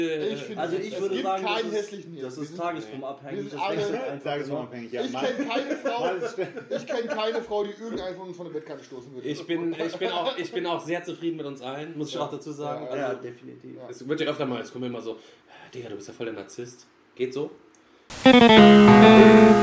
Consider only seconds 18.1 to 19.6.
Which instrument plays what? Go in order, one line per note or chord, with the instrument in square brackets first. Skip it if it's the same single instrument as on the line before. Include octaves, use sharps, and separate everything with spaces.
[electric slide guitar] C4
B3
A#3
A3
[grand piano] C#2 [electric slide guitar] G#3
[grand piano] B2
[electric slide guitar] A3
[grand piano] G#3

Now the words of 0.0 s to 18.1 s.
Ich finde- Also ich Es würde gibt sagen, keinen das ist, hässlichen hier. das ist tagesformabhängig. Das alle- Tagesformabhängig, ja. Ich kenne keine Frau, ich kenne keine Frau, die irgendeinen von uns von der Bettkante stoßen würde. ich, bin, ich, bin auch, ich bin auch sehr zufrieden mit uns allen, muss ich auch dazu sagen. Ja, Ja, Also, definitiv. Es wird ja öfter mal, es kommen immer so, "Ah, Digga, du bist ja voll der Narzisst. Geht so?